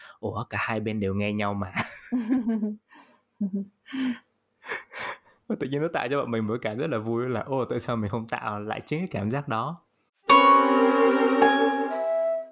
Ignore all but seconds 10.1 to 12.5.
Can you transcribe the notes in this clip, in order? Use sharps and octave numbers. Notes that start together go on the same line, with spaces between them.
C4 C#4 G4 A#4 B4 C#5 C#6
G#5
E5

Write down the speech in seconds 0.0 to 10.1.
ủa cả hai bên đều nghe nhau mà. Tự nhiên nó tạo cho bọn mình một cảm rất là vui là ô tại sao mình không tạo lại chính cái cảm giác đó?